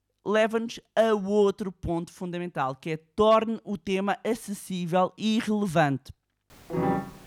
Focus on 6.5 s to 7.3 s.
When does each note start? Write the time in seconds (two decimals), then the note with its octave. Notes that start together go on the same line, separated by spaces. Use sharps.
6.70 E3
6.73 F#3
6.76 F2
6.80 C#3
6.83 G3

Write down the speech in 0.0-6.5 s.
leva-nos a outro ponto fundamental, que é torne o tema acessível e relevante.